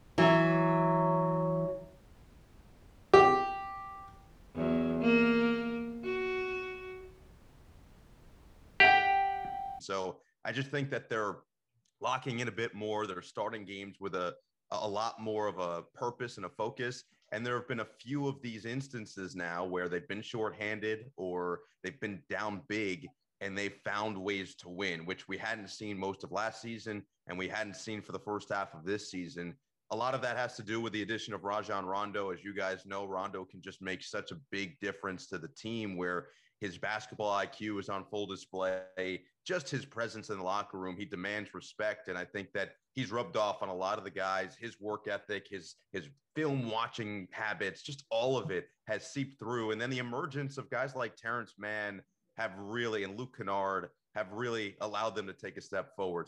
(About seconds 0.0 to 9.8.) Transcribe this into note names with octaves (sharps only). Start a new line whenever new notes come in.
E3 F#3
G4
E2 F#3
A#3
F#4
G4 F#5 G5